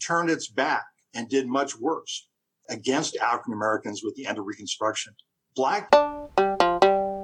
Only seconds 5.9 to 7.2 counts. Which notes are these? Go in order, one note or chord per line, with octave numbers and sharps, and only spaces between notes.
D4
G3
F3
G3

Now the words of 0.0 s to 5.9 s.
turned its back and did much worse against African Americans with the end of Reconstruction. Black